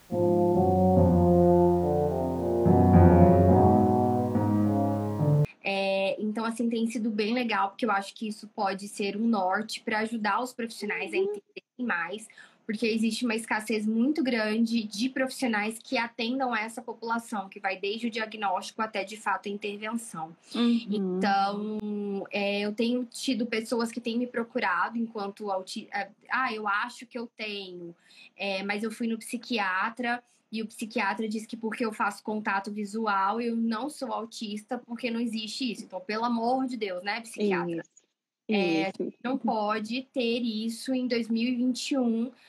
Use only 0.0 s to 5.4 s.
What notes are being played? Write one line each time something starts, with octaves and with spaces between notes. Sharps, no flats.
G#2 F3
F#2 F#3
F2 F3
D3
C3
A#2
F#2 B2
F2
C#3
F#2
G#2 B2
G#2
C#3
D3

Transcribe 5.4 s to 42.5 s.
É, então, assim, tem sido bem legal porque eu acho que isso pode ser um norte para ajudar os profissionais uhum. a entenderem mais porque existe uma escassez muito grande de profissionais que atendam essa população, que vai desde o diagnóstico até de fato a intervenção. Uhum. Então, é, eu tenho tido pessoas que têm me procurado enquanto autista. É, ah, eu acho que eu tenho, é, mas eu fui no psiquiatra. E o psiquiatra diz que porque eu faço contato visual, eu não sou autista, porque não existe isso. Então, pelo amor de Deus, né, psiquiatra? É, a gente não pode ter isso em 2021,